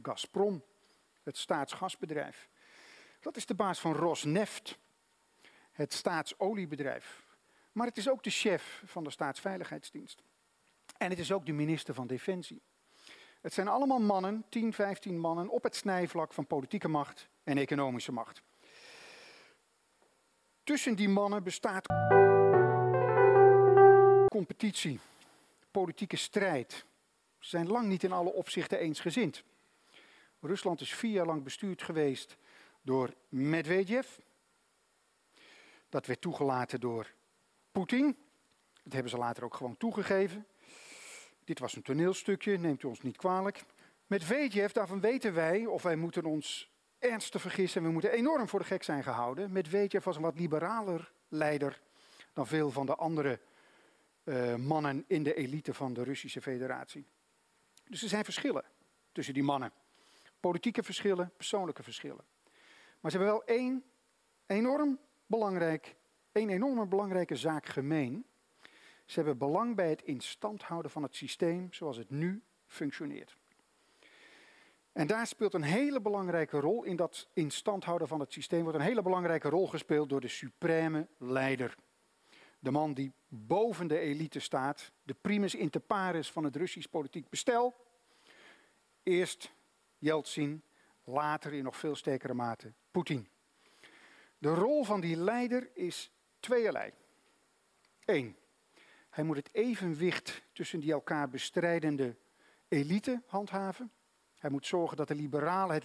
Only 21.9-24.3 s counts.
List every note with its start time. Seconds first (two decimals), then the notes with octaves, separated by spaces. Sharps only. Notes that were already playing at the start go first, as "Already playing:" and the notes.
Already playing: A2 E3 D5 F#5
22.11 G4 B4
22.53 B2 F#4 A4
22.94 C5
23.02 B4
23.09 A4
23.16 G4 B4
23.36 B2 G4
23.68 F#4
23.77 G4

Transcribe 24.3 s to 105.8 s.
competitie, politieke strijd. Ze zijn lang niet in alle opzichten eensgezind. Rusland is vier jaar lang bestuurd geweest door Medvedev. Dat werd toegelaten door Poetin. Dat hebben ze later ook gewoon toegegeven. Dit was een toneelstukje, neemt u ons niet kwalijk. Medvedev, daarvan weten wij, of wij moeten ons ernstig vergissen, we moeten enorm voor de gek zijn gehouden. Medvedev was een wat liberaler leider dan veel van de andere uh, mannen in de elite van de Russische federatie. Dus er zijn verschillen tussen die mannen. Politieke verschillen, persoonlijke verschillen. Maar ze hebben wel één enorm belangrijk, één enorme belangrijke zaak gemeen. Ze hebben belang bij het instand houden van het systeem zoals het nu functioneert. En daar speelt een hele belangrijke rol in dat instand houden van het systeem. Wordt een hele belangrijke rol gespeeld door de supreme leider. De man die boven de elite staat, de primus inter pares van het Russisch politiek bestel. Eerst Yeltsin, later in nog veel sterkere mate Poetin. De rol van die leider is tweeërlei. Eén, hij moet het evenwicht tussen die elkaar bestrijdende elite handhaven. Hij moet zorgen dat de liberale, het